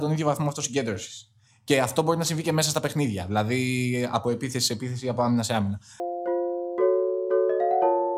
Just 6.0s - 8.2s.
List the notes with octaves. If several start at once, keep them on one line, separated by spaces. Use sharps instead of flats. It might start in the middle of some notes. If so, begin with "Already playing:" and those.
Already playing: F4 C5 F5
F4 C5
F#4 A4 C#5
F#4 A4 C#5
D#5
F5
F#5
F4 A#4 C#5 A5